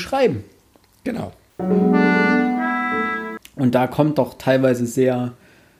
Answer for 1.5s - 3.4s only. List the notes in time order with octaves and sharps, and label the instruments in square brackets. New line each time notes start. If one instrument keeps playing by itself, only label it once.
[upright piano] F#3
G#3
B3
[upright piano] A3 [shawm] D4
[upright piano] G#3
A3
B3
[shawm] E4
[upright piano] A3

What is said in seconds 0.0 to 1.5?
schreiben. Genau.